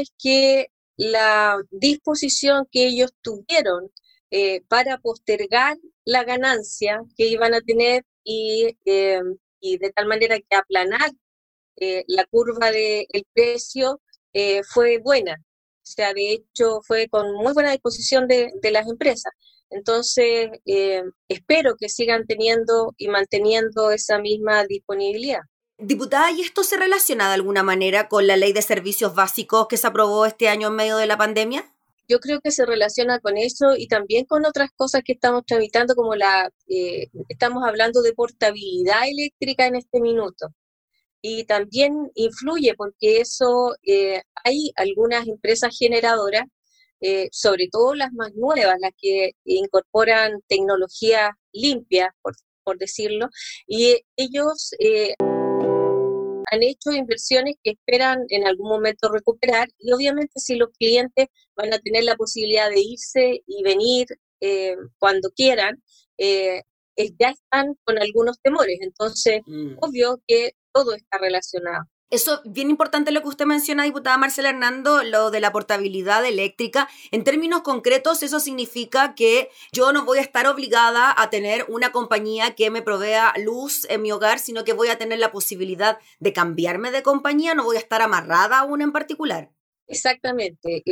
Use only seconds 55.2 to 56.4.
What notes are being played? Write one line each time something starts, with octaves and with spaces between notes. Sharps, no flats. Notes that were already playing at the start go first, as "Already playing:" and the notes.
Already playing: C3 E3 G3 E4
C3 E3 G3 E4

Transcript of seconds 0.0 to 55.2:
es que la disposición que ellos tuvieron eh, para postergar la ganancia que iban a tener y, eh, y de tal manera que aplanar eh, la curva del precio fue buena. O sea, de hecho fue con muy buena disposición de, de las empresas. Entonces, espero que sigan teniendo y manteniendo esa misma disponibilidad. Diputada, ¿y esto se relaciona de alguna manera con la ley de servicios básicos que se aprobó este año en medio de la pandemia? Yo creo que se relaciona con eso y también con otras cosas que estamos tramitando, como la, eh, estamos hablando de portabilidad eléctrica en este minuto. Y también influye porque eso, eh, hay algunas empresas generadoras, eh, sobre todo las más nuevas, las que incorporan tecnología limpia, por por decirlo, y ellos eh,